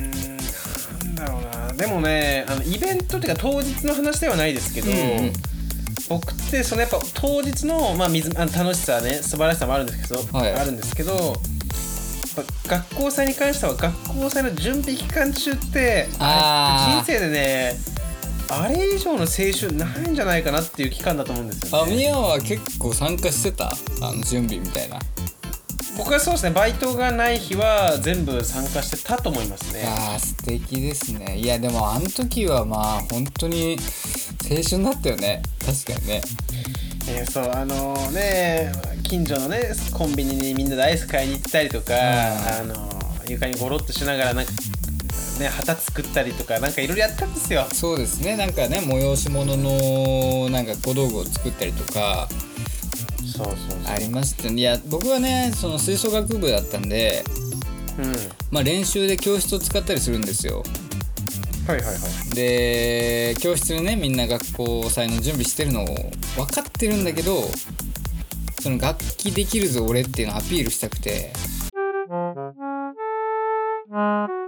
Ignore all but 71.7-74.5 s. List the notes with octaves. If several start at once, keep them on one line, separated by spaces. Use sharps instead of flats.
G4
G4
F3
C#3
C#4
A4
G#3
F#4